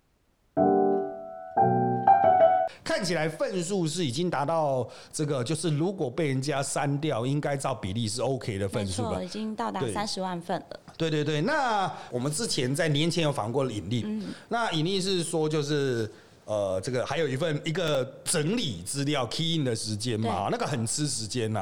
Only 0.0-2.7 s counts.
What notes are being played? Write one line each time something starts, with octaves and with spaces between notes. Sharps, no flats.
D3 G3 A#3 E5 F#5
B2 F#3 A3 F5 G5
F5 G5
E5 F#5
E5 F#5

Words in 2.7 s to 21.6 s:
看起来分数是已经达到这个，就是如果被人家删掉，应该照比例是 OK 的分数了，已经到达三十万份了。对对对，那我们之前在年前有访过引力，那引力是说就是。呃，这个还有一份一个整理资料 key in 的时间嘛，那个很吃时间呐。